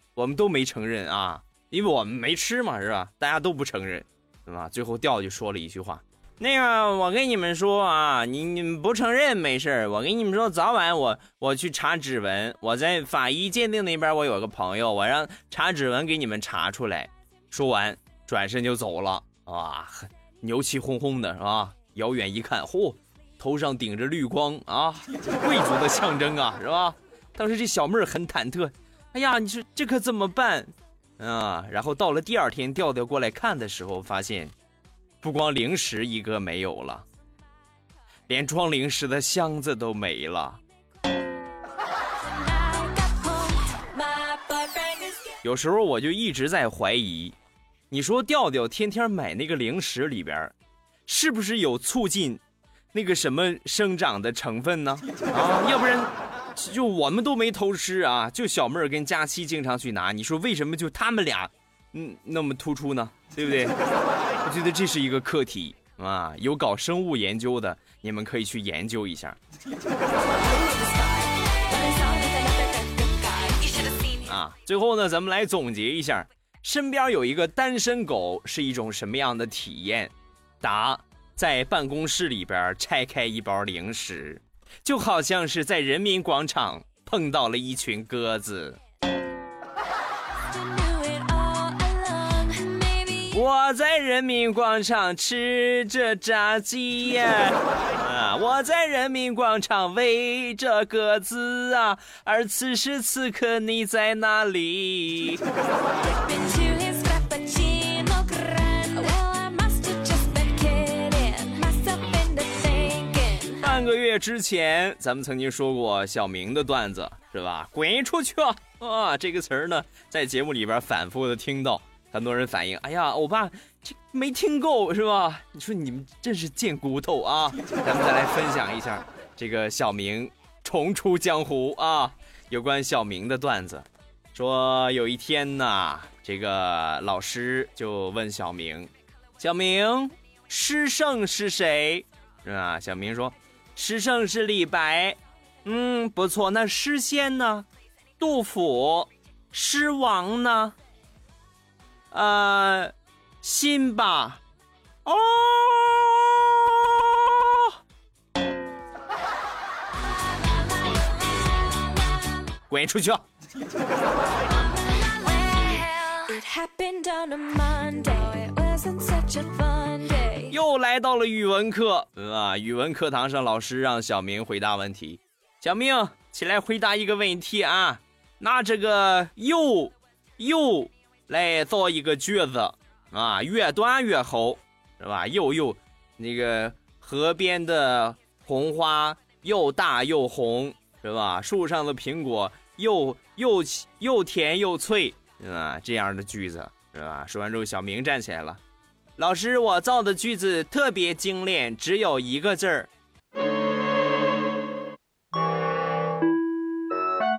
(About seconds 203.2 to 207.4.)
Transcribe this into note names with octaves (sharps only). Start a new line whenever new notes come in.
D3 A3 D#4 C5 C#5 C6
C2 E3 C#6
E4
F#2 E6
A3 F#5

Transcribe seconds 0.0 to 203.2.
我们都没承认啊，因为我们没吃嘛，是吧？大家都不承认，对吧？最后调就说了一句话。那个，我跟你们说啊，你你们不承认没事我跟你们说，早晚我我去查指纹，我在法医鉴定那边，我有个朋友，我让查指纹给你们查出来。说完，转身就走了。啊，牛气哄哄的是吧？遥远一看，嚯，头上顶着绿光啊，贵族的象征啊， 是吧？当时这小妹儿很忐忑，哎呀，你说这可怎么办啊？然后到了第二天，调调过来看的时候，发现。不光零食一个没有了，连装零食的箱子都没了。有时候我就一直在怀疑，你说调调天天买那个零食里边，是不是有促进那个什么生长的成分呢？啊，要不然就我们都没偷吃啊，就小妹儿跟佳期经常去拿。你说为什么就他们俩，嗯，那么突出呢？对不对？我觉得这是一个课题啊，有搞生物研究的，你们可以去研究一下。啊，最后呢，咱们来总结一下，身边有一个单身狗是一种什么样的体验？答：在办公室里边拆开一包零食，就好像是在人民广场碰到了一群鸽子。我在人民广场吃着炸鸡呀，啊！我在人民广场喂着鸽子啊，而此时此刻你在哪里？半个月之前，咱们曾经说过小明的段子，是吧？滚出去啊！啊，这个词儿呢，在节目里边反复的听到。很多人反映，哎呀，欧巴，这没听够是吧？你说你们真是贱骨头啊！咱们再来分享一下这个小明重出江湖啊，有关小明的段子。说有一天呢，这个老师就问小明：“小明，诗圣是谁？”是吧？小明说：“诗圣是李白。”嗯，不错。那诗仙呢？杜甫。诗王呢？呃，辛巴，哦，滚出去！又来到了语文课啊！语文课堂上，老师让小明回答问题。小明，起来回答一个问题啊！那这个“又又”。来造一个句子啊，越短越好，是吧？又又，那个河边的红花又大又红，是吧？树上的苹果又又又甜又脆，啊，这样的句子是吧？说完之后，小明站起来了，老师，我造的句子特别精炼，只有一个字儿，